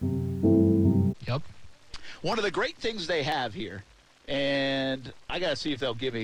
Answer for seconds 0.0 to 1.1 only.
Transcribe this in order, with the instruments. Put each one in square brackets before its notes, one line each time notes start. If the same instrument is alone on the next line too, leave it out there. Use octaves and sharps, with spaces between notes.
[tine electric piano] F#2 F#3 [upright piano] C3
[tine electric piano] G2 G3 [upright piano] E3 A3 C4 E4
[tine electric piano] F#2 F#3 [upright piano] C3